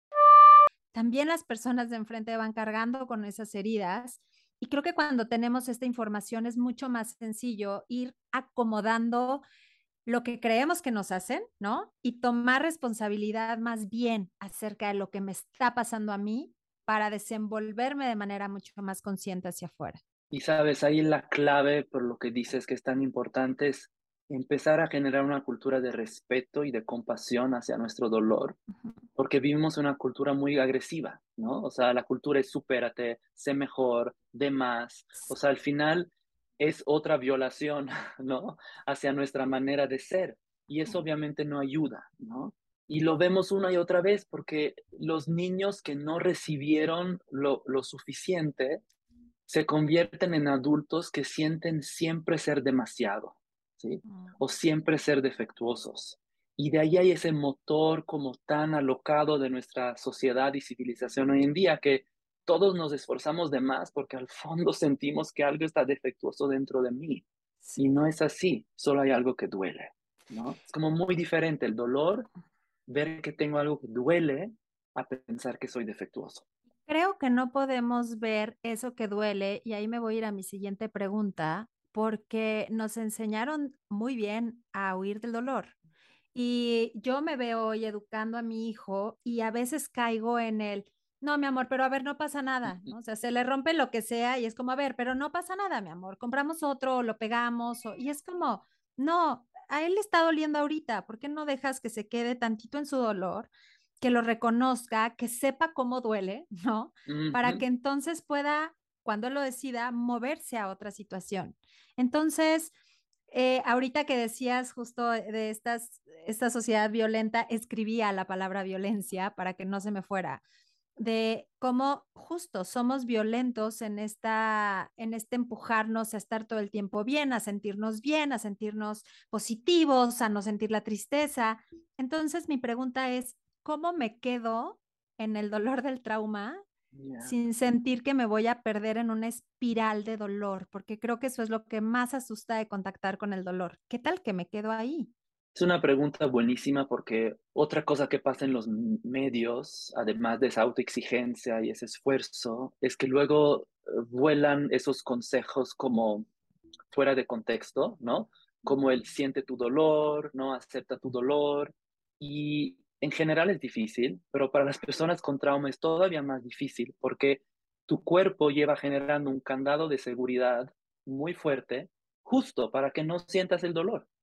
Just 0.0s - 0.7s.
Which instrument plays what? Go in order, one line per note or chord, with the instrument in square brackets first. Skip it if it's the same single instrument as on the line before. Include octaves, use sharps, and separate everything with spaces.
[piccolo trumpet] D5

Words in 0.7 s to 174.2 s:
también las personas de enfrente van cargando con esas heridas. Y creo que cuando tenemos esta información es mucho más sencillo ir acomodando lo que creemos que nos hacen, ¿no? Y tomar responsabilidad más bien acerca de lo que me está pasando a mí para desenvolverme de manera mucho más consciente hacia afuera. Y sabes, ahí la clave por lo que dices que es tan importante es empezar a generar una cultura de respeto y de compasión hacia nuestro dolor porque vivimos una cultura muy agresiva, ¿no? O sea, la cultura es supérate, sé mejor, de más. O sea, al final es otra violación, ¿no? Hacia nuestra manera de ser. Y eso obviamente no ayuda, ¿no? Y lo vemos una y otra vez porque los niños que no recibieron lo, lo suficiente se convierten en adultos que sienten siempre ser demasiado, ¿sí? O siempre ser defectuosos. Y de ahí hay ese motor como tan alocado de nuestra sociedad y civilización hoy en día que todos nos esforzamos de más porque al fondo sentimos que algo está defectuoso dentro de mí. Y Sí. no es así, solo hay algo que duele, ¿no? Es como muy diferente el dolor, ver que tengo algo que duele, a pensar que soy defectuoso. Creo que no podemos ver eso que duele, y ahí me voy a ir a mi siguiente pregunta, porque nos enseñaron muy bien a huir del dolor. Y yo me veo hoy educando a mi hijo y a veces caigo en el, no, mi amor, pero a ver, no pasa nada, ¿no? O sea, se le rompe lo que sea y es como, a ver, pero no pasa nada, mi amor, compramos otro, lo pegamos, o... y es como, no, a él le está doliendo ahorita, ¿por qué no dejas que se quede tantito en su dolor, que lo reconozca, que sepa cómo duele, ¿no? Para que entonces pueda, cuando lo decida, moverse a otra situación. Entonces... Eh, ahorita que decías justo de estas, esta sociedad violenta, escribía la palabra violencia para que no se me fuera, de cómo justo somos violentos en esta, en este empujarnos a estar todo el tiempo bien, a sentirnos bien, a sentirnos positivos, a no sentir la tristeza. Entonces, mi pregunta es, ¿cómo me quedo en el dolor del trauma Sin sentir que me voy a perder en una espiral de dolor, porque creo que eso es lo que más asusta de contactar con el dolor. ¿Qué tal que me quedo ahí? Es una pregunta buenísima porque otra cosa que pasa en los medios, además de esa autoexigencia y ese esfuerzo, es que luego eh, vuelan esos consejos como fuera de contexto, ¿no? Como el siente tu dolor, ¿no? Acepta tu dolor. Y en general es difícil, pero para las personas con trauma es todavía más difícil porque tu cuerpo lleva generando un candado de seguridad muy fuerte justo para que no sientas el dolor